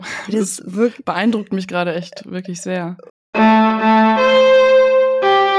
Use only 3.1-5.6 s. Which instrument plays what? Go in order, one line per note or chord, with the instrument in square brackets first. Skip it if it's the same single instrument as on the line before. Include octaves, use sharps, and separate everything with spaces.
[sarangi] A3
A3
C5
G4